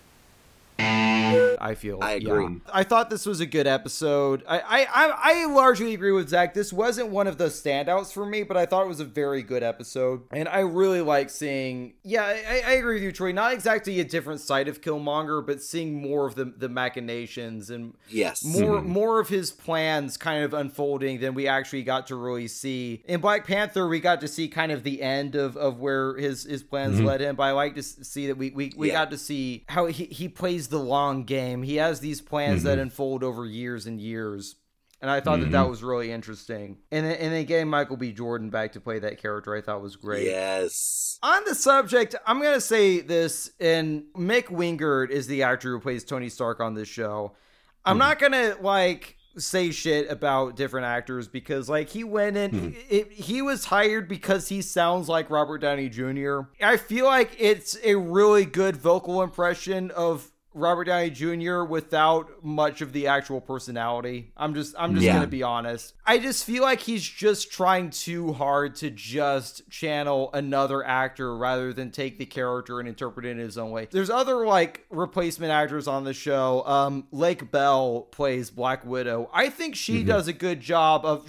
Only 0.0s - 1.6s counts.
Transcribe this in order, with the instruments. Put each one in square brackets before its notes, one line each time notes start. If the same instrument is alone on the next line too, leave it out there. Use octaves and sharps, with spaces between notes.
[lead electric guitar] A2
[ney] B4